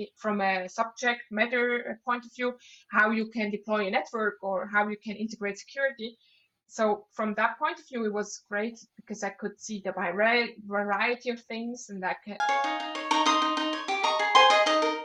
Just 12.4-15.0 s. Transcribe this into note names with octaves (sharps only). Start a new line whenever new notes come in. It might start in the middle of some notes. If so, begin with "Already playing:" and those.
Already playing: F5 G#5
C#5
D#4
D#4
C#5
D#4 A#5 C#6
D#4 C6 D#6
D#4
D#4
C#5
G4
D#5 A#5 C#6
G#4
C5 G#5 C6
G#4 D#5
D#4 D#5
A#4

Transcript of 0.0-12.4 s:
from a subject matter point of view, how you can deploy a network or how you can integrate security. So from that point of view, it was great because I could see the variety of things and I